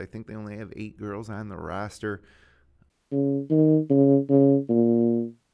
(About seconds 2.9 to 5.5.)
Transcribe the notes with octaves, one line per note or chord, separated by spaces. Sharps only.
C#3
D#3
C#3
C#3
A#2